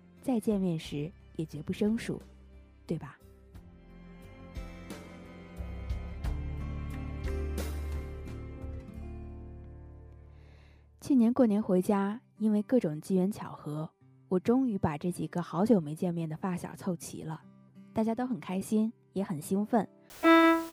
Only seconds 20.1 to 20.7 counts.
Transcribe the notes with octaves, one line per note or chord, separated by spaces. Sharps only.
E4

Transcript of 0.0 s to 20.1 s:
再见面时也绝不生疏，对吧？去年过年回家，因为各种机缘巧合，我终于把这几个好久没见面的发小凑齐了，大家都很开心，也很兴奋，